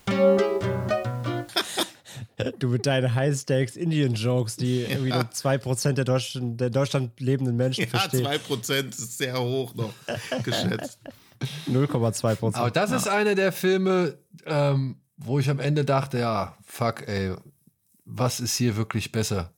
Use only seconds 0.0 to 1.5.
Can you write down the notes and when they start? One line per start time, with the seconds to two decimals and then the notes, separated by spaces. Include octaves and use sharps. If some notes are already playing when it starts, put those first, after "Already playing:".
0.07 G3 C#4
0.38 E4 G4 G#4
0.61 F#2 B2 G3
0.89 F#4 D#5
1.04 B2
1.24 B2 D4 F4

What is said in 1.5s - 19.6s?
Du mit deinen High-Stakes-Indian-Jokes, die irgendwie nur 2% der, Deutschen, der Deutschland lebenden Menschen Ja, verstehen. zwei Prozent ist sehr hoch noch geschätzt. 0,2 Prozent. Aber das ist einer der Filme, ähm, wo ich am Ende dachte, ja, fuck, ey, was ist hier wirklich besser?